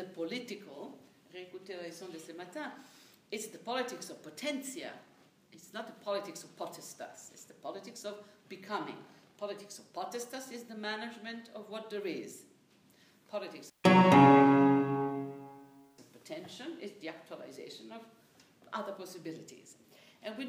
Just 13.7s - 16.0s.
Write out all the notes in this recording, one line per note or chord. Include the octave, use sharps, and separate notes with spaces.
F#3
C#3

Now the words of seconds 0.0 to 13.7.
political, réécoutez la leçon de ce matin, it's the politics of potentia. It's not the politics of potestas, it's the politics of becoming. Politics of potestas is the management of what there is. Politics